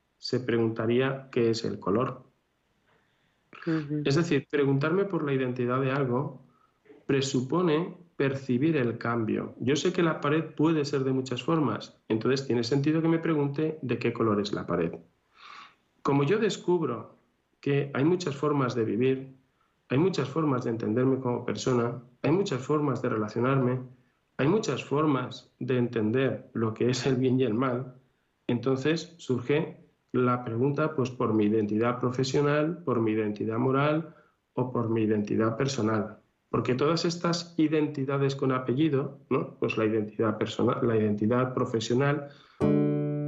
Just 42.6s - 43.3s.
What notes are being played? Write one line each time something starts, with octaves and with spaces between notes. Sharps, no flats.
D3 G#3 D4 F#4